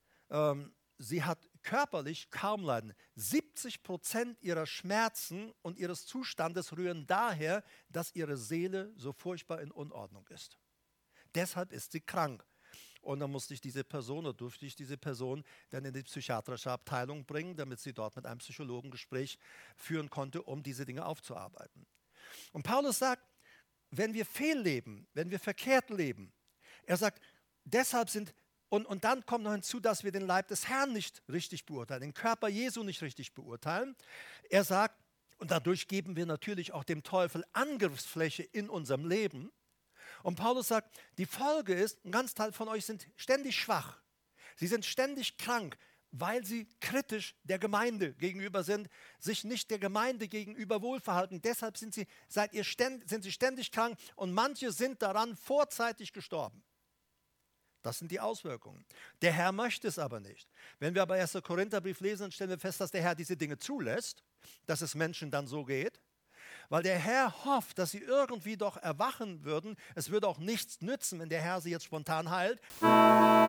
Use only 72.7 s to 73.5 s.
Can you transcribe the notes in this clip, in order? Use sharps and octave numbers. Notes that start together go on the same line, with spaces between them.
B2 A3 E4
E4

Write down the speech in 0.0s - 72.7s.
ähm, sie hat körperlich kaum Leiden. 70 Prozent ihrer Schmerzen und ihres Zustandes rühren daher, dass ihre Seele so furchtbar in Unordnung ist. Deshalb ist sie krank. Und dann musste ich diese Person oder durfte ich diese Person dann in die psychiatrische Abteilung bringen, damit sie dort mit einem Psychologen Gespräch führen konnte, um diese Dinge aufzuarbeiten. Und Paulus sagt, wenn wir fehlleben, wenn wir verkehrt leben, er sagt, deshalb sind, und, und dann kommt noch hinzu, dass wir den Leib des Herrn nicht richtig beurteilen, den Körper Jesu nicht richtig beurteilen. Er sagt, und dadurch geben wir natürlich auch dem Teufel Angriffsfläche in unserem Leben. Und Paulus sagt, die Folge ist, ein ganz Teil von euch sind ständig schwach. Sie sind ständig krank, weil sie kritisch der Gemeinde gegenüber sind, sich nicht der Gemeinde gegenüber wohlverhalten. Deshalb sind sie, seid ihr ständ, sind sie ständig krank und manche sind daran vorzeitig gestorben. Das sind die Auswirkungen. Der Herr möchte es aber nicht. Wenn wir aber 1. Korintherbrief lesen, dann stellen wir fest, dass der Herr diese Dinge zulässt, dass es Menschen dann so geht. Weil der Herr hofft, dass sie irgendwie doch erwachen würden. Es würde auch nichts nützen, wenn der Herr sie jetzt spontan heilt.